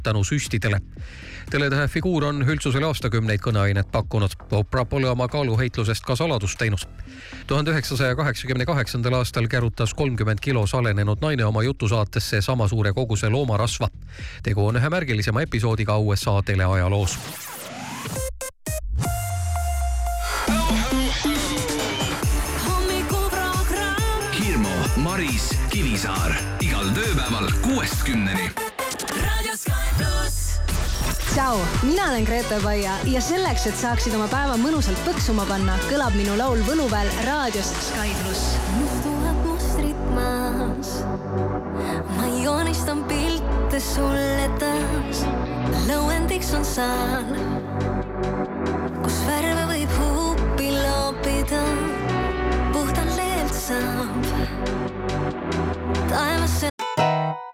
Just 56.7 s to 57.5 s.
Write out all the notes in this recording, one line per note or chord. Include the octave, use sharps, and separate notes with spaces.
A4 B4
D#3 B4 E5 F#5 A#5